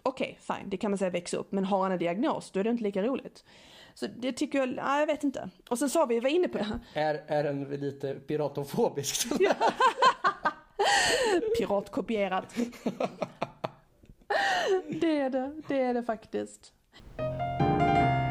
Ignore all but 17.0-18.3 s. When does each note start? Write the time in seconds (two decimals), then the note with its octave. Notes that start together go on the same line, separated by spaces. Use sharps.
17.19 F1 D#5
17.39 F5
17.60 D#2 D3 F3 G#3 G5
17.80 F5
17.88 G5
17.95 C2 F5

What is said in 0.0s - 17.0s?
Okej, okay, fine, det kan man säga växa upp. Men har han en diagnos, då är det inte lika roligt. Så det tycker jag, ja, jag vet inte. Och sen sa vi, vi var inne på det. Är, är den lite piratofobisk? Piratkopierat. det är det, det är det faktiskt.